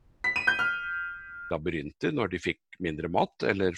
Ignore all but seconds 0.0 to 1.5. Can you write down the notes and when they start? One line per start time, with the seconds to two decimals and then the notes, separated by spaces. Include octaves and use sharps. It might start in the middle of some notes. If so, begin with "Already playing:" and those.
0.24 B6
0.36 D#7
0.47 G6
0.59 F6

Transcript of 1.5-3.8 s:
labyrinter når de fikk mindre mat eller